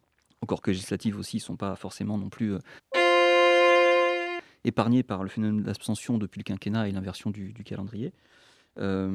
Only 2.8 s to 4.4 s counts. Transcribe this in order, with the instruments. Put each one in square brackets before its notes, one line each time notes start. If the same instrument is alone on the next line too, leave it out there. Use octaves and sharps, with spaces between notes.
[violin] F4 [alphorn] C5